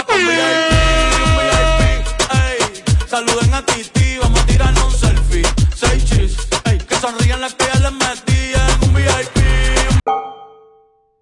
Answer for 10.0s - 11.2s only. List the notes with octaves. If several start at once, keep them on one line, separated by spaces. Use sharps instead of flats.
A4 G5 C#6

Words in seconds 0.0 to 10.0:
con VIP, un VIP, ey. Saluden a Titi, vamos a tirarnos un selfie. Seis chis, ey. Que sonrían las que ya les metí en un VIP,